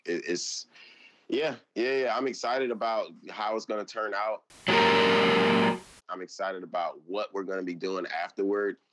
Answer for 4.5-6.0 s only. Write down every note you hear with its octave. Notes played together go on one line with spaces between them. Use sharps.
F#3 G#3 A#3 F#4 G4 A#4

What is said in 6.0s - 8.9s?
I'm excited about what we're going to be doing afterward